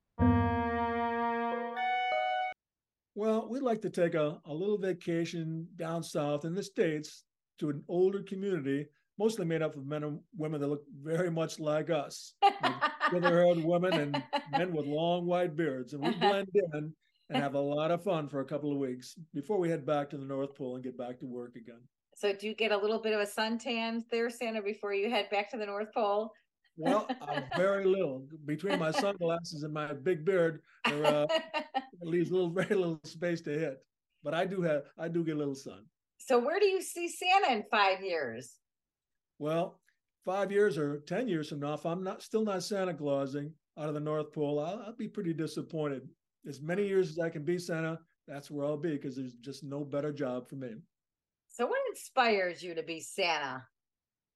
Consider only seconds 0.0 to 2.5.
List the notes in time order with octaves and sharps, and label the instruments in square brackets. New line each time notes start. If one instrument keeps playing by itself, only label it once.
[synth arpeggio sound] E2 G2 B3 [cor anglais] A#3
[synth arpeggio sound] B4
[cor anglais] F#5 [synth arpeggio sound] A6
[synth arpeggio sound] D#5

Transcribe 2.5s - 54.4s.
Well, we'd like to take a, a little vacation down south in the States to an older community, mostly made up of men and women that look very much like us. With haired women and men with long white beards. And we blend in and have a lot of fun for a couple of weeks before we head back to the North Pole and get back to work again. So do you get a little bit of a suntan there, Santa, before you head back to the North Pole? Well, uh, very little. Between my sunglasses and my big beard, there uh, leaves little, very little space to hit. But I do have, I do get a little sun. So where do you see Santa in five years? Well, five years or ten years from now, if I'm not still not Santa Clausing out of the North Pole, I'll, I'll be pretty disappointed. As many years as I can be Santa, that's where I'll be because there's just no better job for me. So what inspires you to be Santa?